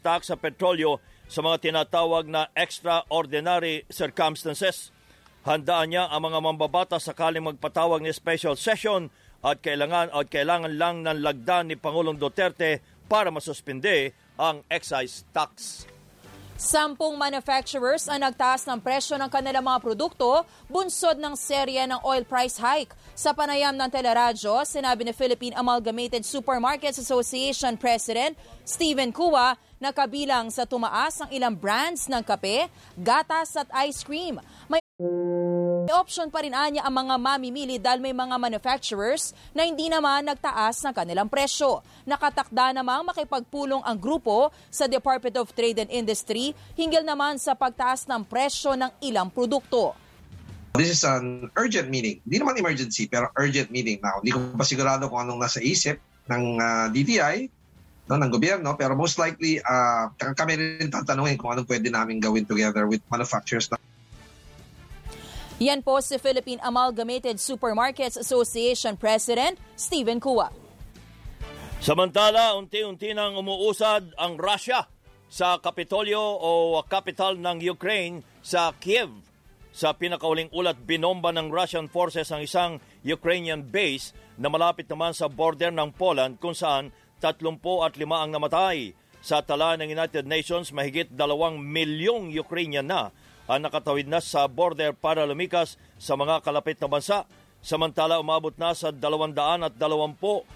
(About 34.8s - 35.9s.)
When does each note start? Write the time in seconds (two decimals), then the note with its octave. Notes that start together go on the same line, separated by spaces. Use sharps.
35.01 F3